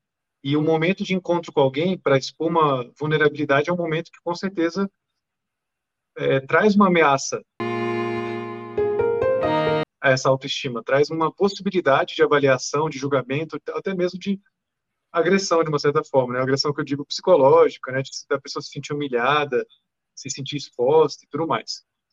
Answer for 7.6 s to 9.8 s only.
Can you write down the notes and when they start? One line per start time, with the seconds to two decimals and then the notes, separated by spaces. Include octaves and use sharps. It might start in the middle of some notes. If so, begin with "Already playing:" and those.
Already playing: A#2 G#3 F4
8.77 G#4
8.99 A#4
9.22 C5
9.42 D#3 A#3 D#4 D#5
9.67 A#4